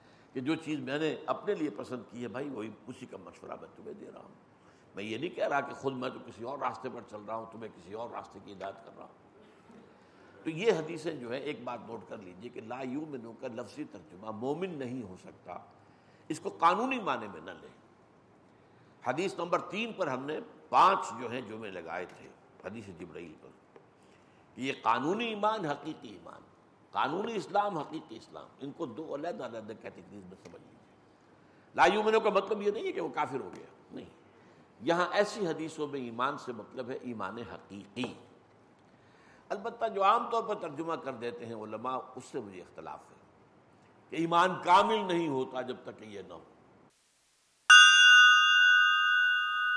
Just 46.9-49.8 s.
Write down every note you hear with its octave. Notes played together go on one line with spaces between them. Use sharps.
D#6 F#6 G6 F7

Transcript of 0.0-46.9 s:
کہ جو چیز میں نے اپنے لیے پسند کی ہے بھائی، وہی اسی کا مشورہ میں تمہیں دے رہا ہوں۔ میں یہ نہیں کہہ رہا کہ خود میں تو کسی اور راستے پر چل رہا ہوں، تمہیں کسی اور راستے کی ہدایت کر رہا ہوں۔ تو یہ حدیثیں جو ہے ایک بات نوٹ کر لیجیے کہ لا یو کا لفظی ترجمہ مومن نہیں ہو سکتا، اس کو قانونی معنی میں نہ لیں۔ حدیث نمبر تین پر ہم نے پانچ جو ہیں جمعے لگائے تھے، حدیث جبرائیل پر، کہ یہ قانونی ایمان، حقیقی ایمان، قانونی اسلام، حقیقی اسلام، ان کو دو علیحدہ علیحدہ کیٹیگریز میں سمجھ لیجیے لا کا مطلب یہ نہیں ہے کہ وہ کافر ہو گیا، نہیں۔ یہاں ایسی حدیثوں میں ایمان سے مطلب ہے ایمان حقیقی۔ البتہ جو عام طور پر ترجمہ کر دیتے ہیں علماء، اس سے مجھے اختلاف ہے کہ ایمان کامل نہیں ہوتا جب تک کہ یہ نہ ہو۔